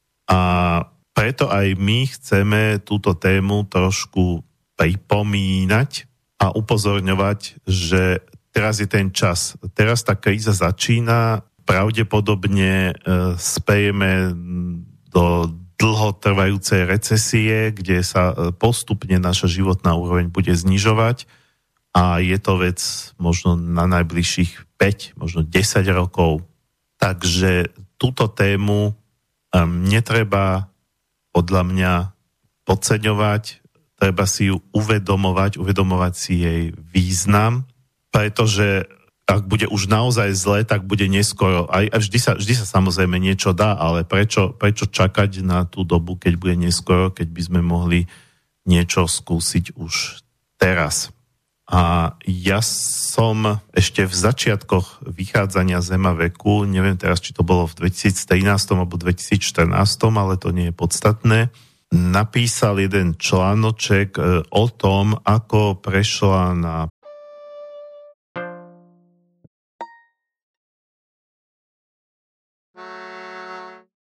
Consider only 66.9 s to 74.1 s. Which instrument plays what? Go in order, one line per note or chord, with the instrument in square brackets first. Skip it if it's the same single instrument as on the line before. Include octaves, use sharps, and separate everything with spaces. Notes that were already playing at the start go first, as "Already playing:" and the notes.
[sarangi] D5
[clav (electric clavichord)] F3 D4 C5
[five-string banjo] A#5
[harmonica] F#3 A3